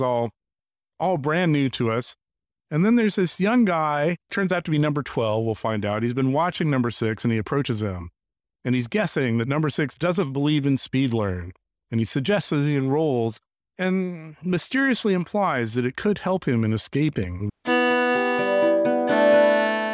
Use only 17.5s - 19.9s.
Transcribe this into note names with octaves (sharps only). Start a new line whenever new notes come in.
B3 E4
B4
G4
G3
E4
B3
A3 D4
B4